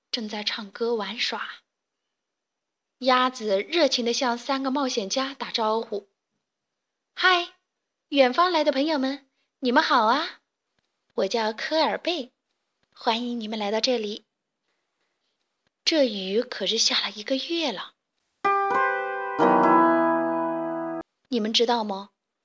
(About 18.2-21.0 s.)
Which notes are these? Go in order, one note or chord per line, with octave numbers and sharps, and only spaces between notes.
G4
B4 C5
D#3 E3 F#3 B3
E4